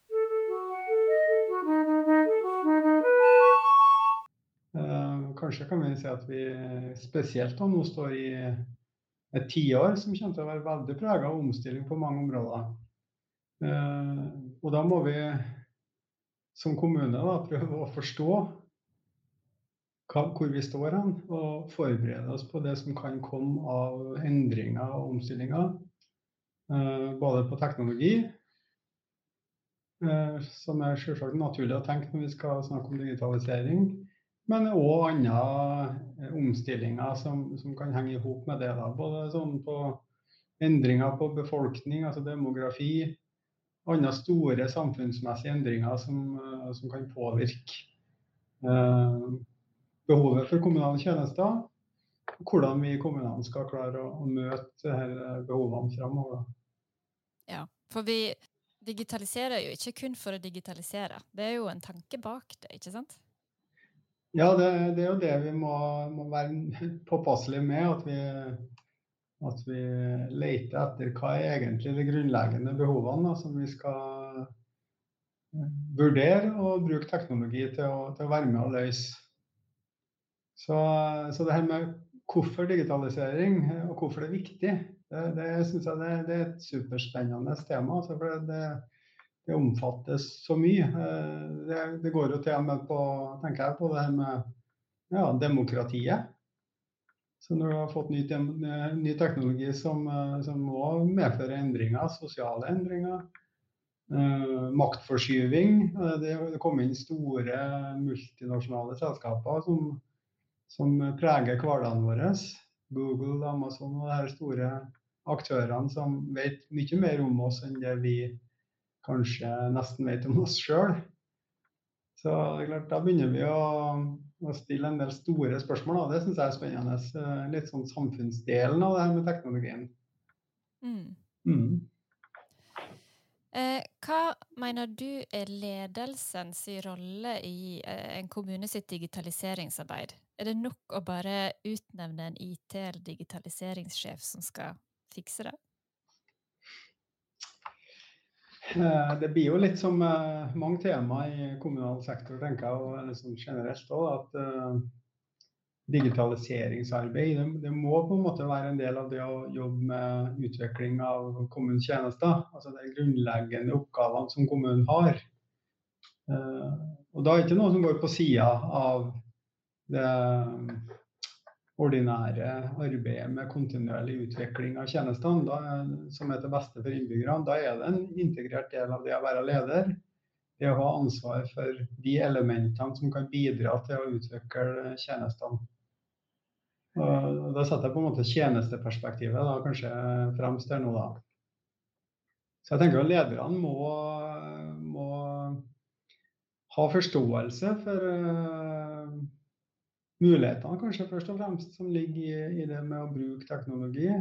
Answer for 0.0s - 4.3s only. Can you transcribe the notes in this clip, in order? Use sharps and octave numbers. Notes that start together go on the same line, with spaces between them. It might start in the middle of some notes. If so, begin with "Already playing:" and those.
A4
A4
F#4
F#5
A4
D#5
A4
F#4
D#4
D#4
D#4
A4
F#4
D#4
D#4
B4
A5
C#6
C#6
A5
A5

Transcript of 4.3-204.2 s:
Uh, kanskje kan vi si at vi spesielt nå står i et tiår som kommer til å være veldig prega av omstilling på mange områder. og da må vi som kommune da, prøve å forstå hva, hvor vi står hen, og forberede oss på det som kan komme av endringer og omstillinger. Eh, både på teknologi, eh, som er selvsagt naturlig å tenke når vi skal snakke om digitalisering, men òg andre eh, omstillinger som, som, kan henge i hop med det. Da. Både sånn på endringer på befolkning, altså demografi, andre store samfunnsmessige endringer som, eh, som kan påvirke eh, behovet for kommunale tjenester. Og hvordan vi i kommunene skal klare å, å møte disse behovene framover. Ja, for vi digitaliserer jo ikke kun for å digitalisere. Det er jo en tanke bak det, ikke sant? Ja, det, det er jo det vi må, må være påpasselige med. At vi at vi leter etter hva er egentlig de grunnleggende behovene da, som vi skal eh, vurdere og bruke teknologi til å, til å være med og løse. Så, så, det her med hvorfor digitalisering og hvorfor det er viktig, det, det synes jeg det, det, er et superspennende tema. Altså for det, det, omfattes så mye. Eh, det, går jo til og med på, tenker jeg, på det her med ja, demokratiet. Så når du har fått ny, ny teknologi som, eh, som, må medføre endringer, sosiale endringer, eh, maktforskyving eh, Det, kommer inn store multinasjonale selskaper som, som preger hverdagen vår. Google, Amazon og de store aktørene som vet mye mer om oss enn det vi kanskje nesten vet om oss sjøl. Så det er klart, da begynner vi å å stille en del store spørsmål. Det syns jeg er spennende. Eh, litt sånn samfunnsdelen av det her med teknologien. Mm. Mm. Eh, hva mener du er ledelsens rolle i eh, en kommune sitt digitaliseringsarbeid? Er det nok å bare utnevne en IT- eller digitaliseringssjef som skal fikse det? Eh, det blir jo litt som eh, mange tema i kommunal sektor, tenker jeg, og liksom generelt òg, at uh, digitaliseringsarbeid det, må på en måte være en del av det å jobbe med utvikling av kommunens tjenester. Altså de grunnleggende oppgavene som kommunen har. Og da er det ikke noe som går på sida av det ordinære arbeidet med kontinuerlig utvikling av tjenestene, da, som er til beste for innbyggerne, da er det en integrert del av det å være leder. Det å ha ansvar for de elementene som kan bidra til å utvikle tjenestene. Og da setter jeg på en måte tjenesteperspektivet da, kanskje fremst der nå, da. Så jeg tenker at lederne må, må ha forståelse for mulighetene kanskje først og fremst som ligger i, i, det med å bruke teknologi.